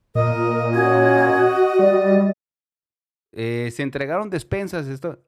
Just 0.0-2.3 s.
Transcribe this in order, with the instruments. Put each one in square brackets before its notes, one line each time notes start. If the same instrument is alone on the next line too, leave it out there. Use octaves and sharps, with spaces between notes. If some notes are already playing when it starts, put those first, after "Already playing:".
[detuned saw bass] A#2 [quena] A#4 [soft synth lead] D#5
[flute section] C#4 G#5 G#6 [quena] F#4
[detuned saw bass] G3 [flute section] D5